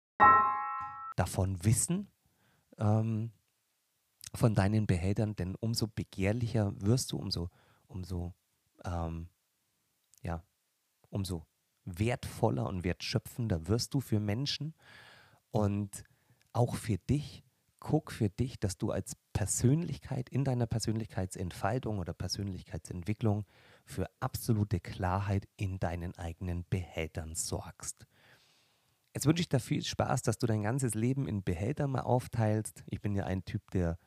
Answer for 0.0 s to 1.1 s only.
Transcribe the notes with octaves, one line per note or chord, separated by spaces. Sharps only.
G#5 C6 C#6 E6 A#6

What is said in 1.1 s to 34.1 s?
davon wissen, ähm, von deinen Behältern, denn umso begehrlicher wirst du, umso, umso, ähm, ja, umso wertvoller und wertschöpfender wirst du für Menschen und auch für dich. Guck für dich, dass du als Persönlichkeit in deiner Persönlichkeitsentfaltung oder Persönlichkeitsentwicklung für absolute Klarheit in deinen eigenen Behältern sorgst. Jetzt wünsche ich dir viel Spaß, dass du dein ganzes Leben in Behälter mal aufteilst. Ich bin ja ein Typ, der